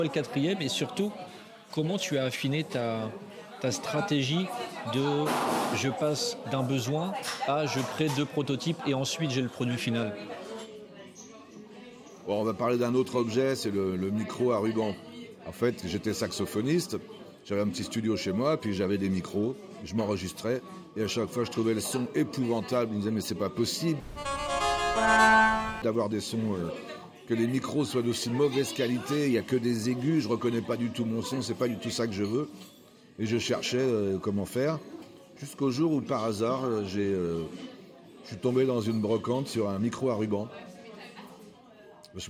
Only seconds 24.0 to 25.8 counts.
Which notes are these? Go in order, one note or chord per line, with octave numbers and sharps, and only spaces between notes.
D4
C#4
D4
C#4 F4
F4 G#4
F4 G#4
A3 C#4 F4
C#4 F4
F#4 A4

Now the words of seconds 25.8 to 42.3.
d'avoir des sons euh, que les micros soient d'aussi mauvaise qualité, il n'y a que des aigus, je reconnais pas du tout mon son, c'est pas du tout ça que je veux. Et je cherchais euh, comment faire, jusqu'au jour où par hasard, euh, j'ai, euh, je suis tombé dans une brocante sur un micro à ruban. Je